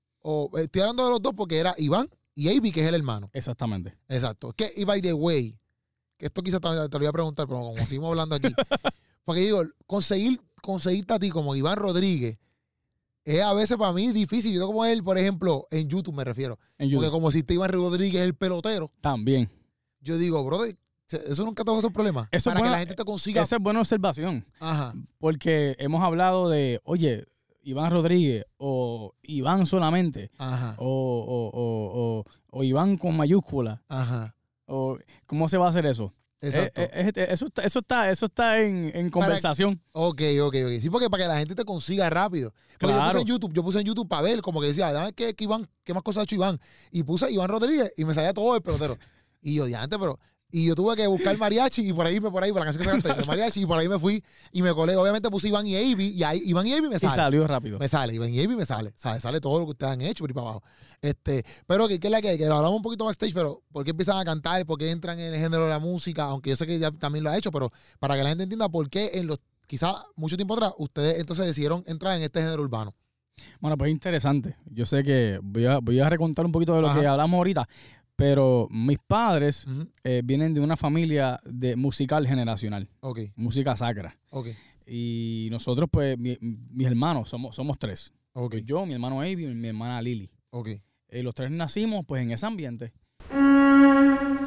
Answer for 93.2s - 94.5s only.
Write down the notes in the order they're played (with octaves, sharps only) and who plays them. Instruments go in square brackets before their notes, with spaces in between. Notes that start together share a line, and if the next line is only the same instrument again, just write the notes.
[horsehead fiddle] C#4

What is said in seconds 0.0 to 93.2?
o estoy hablando de los dos porque era Iván y Avi, que es el hermano? Exactamente. Exacto. Que, y by the way, que esto quizás te, te lo voy a preguntar, pero como seguimos hablando aquí, porque digo, conseguir, conseguirte a ti como Iván Rodríguez es a veces para mí difícil. Yo como él, por ejemplo, en YouTube me refiero. En Porque como si te Iván Rodríguez el pelotero, también. yo digo, brother, eso nunca te va a ser problema. Eso es para que la gente te consiga. Esa es buena observación. Ajá. Porque hemos hablado de, oye, Iván Rodríguez o Iván solamente Ajá. o, o, o, o, o Iván con mayúscula. Ajá. O, ¿Cómo se va a hacer eso? Exacto. Eh, eh, eh, eso, está, eso está, eso está en, en conversación. Ok, ok, ok. Sí, porque para que la gente te consiga rápido. Porque yo Claro. puse en YouTube, yo puse en YouTube para ver, como que decía, dame qué, qué Iván, qué más cosas ha hecho Iván. Y puse Iván Rodríguez y me salía todo el pelotero. y yo, diante, pero. Y yo tuve que buscar mariachi y por ahí me por ahí, por la canción que mariachi, y por ahí me fui y me colé. Obviamente puse Iván y Avi, y ahí Iván y Avi me Y sale. salió rápido. Me sale, Iván y Avi me sale. Sale, sale todo lo que ustedes han hecho por ahí para abajo. Este, pero que, que es la que, que lo hablamos un poquito backstage, pero ¿por qué empiezan a cantar? ¿Por qué entran en el género de la música? Aunque yo sé que ya también lo ha hecho, pero para que la gente entienda por qué en los quizás mucho tiempo atrás, ustedes entonces decidieron entrar en este género urbano. Bueno, pues interesante. Yo sé que voy a, voy a recontar un poquito de lo Ajá. que hablamos ahorita, pero mis padres eh, vienen de una familia de musical generacional, Ok, música sacra. ok, Y nosotros, pues, mi- mis hermanos, somos, somos tres. Pues yo, mi hermano Avi y mi hermana Lily. ok. Eh, los tres nacimos, pues, en ese ambiente.